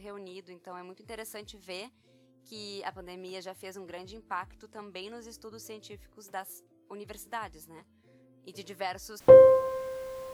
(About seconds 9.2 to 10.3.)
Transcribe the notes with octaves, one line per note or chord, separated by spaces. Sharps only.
C5